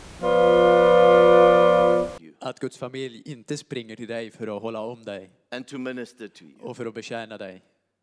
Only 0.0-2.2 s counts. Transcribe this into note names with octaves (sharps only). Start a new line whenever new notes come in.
F3 B3 F4 B4 D5